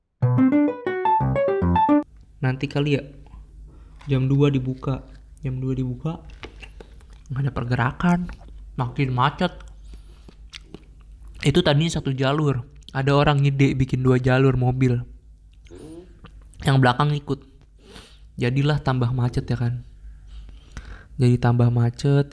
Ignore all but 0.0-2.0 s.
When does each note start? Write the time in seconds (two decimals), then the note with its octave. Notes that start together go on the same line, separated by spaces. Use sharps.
0.22 B2
0.38 C4
0.52 D4
0.68 B4
0.87 F#4
1.05 A5
1.20 C2
1.36 C#5
1.48 G4
1.62 F2
1.76 A5
1.89 D4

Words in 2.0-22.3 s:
nanti kali ya. Jam 2 dibuka. Jam 2 dibuka. Nggak ada pergerakan. Makin macet. Itu tadinya satu jalur. Ada orang ngide bikin dua jalur mobil. Yang belakang ikut. Jadilah tambah macet ya kan. Jadi tambah macet.